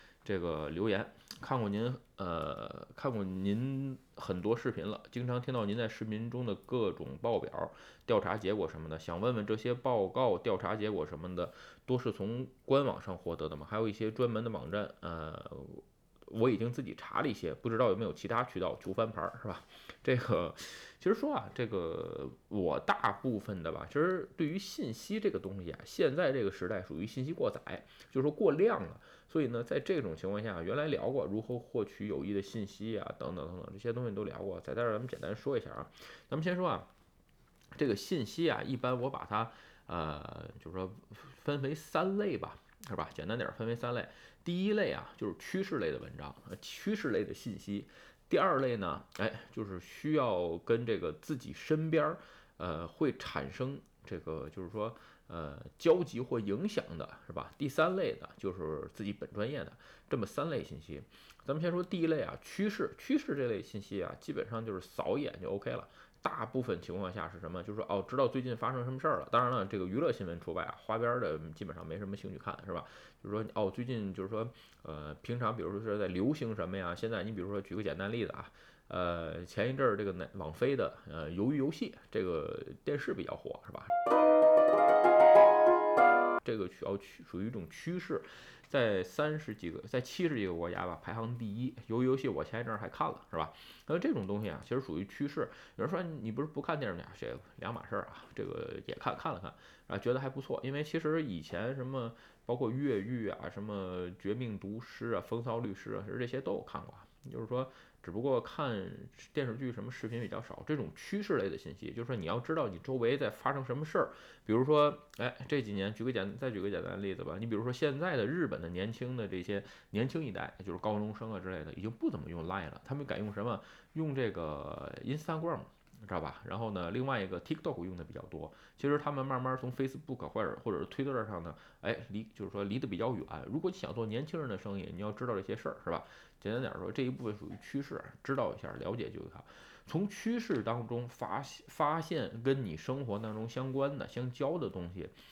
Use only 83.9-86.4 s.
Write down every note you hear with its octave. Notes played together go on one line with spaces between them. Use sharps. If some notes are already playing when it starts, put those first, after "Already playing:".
Already playing: F5
D#4 B4 D5 D#5
D#4
D5
D#5
G#3 F5
D#5 F#5
F4 F5 G#5
F#5 A#5
G#3 G#5 B5
F4
B3 D5 F5